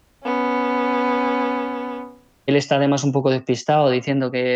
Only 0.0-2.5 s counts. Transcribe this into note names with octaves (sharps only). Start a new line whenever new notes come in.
B3 C#4